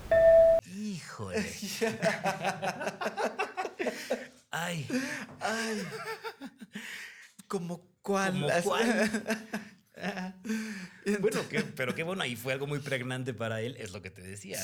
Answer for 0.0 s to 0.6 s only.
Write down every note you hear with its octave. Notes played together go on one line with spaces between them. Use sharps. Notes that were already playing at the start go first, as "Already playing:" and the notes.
E5